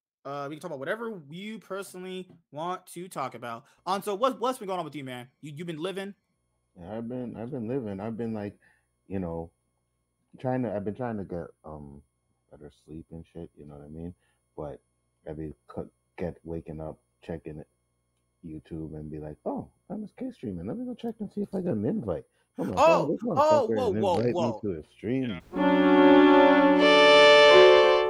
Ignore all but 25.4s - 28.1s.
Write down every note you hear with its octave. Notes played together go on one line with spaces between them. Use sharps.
F#3 C#4 D4
A4 D5
F#4 C5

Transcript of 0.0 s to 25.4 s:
uh, we can talk about whatever you personally want to talk about. On so what what's been going on with you, man? You you've been living. Yeah, I've been I've been living. I've been like, you know, trying to. I've been trying to get um better sleep and shit. You know what I mean? But been cu- get waking up, checking YouTube, and be like, oh, MSK streaming. Let me go check and see if I got an invite. I'm like, oh, oh, this oh, motherfucker whoa, didn't whoa, whoa. To a stream, Yeah.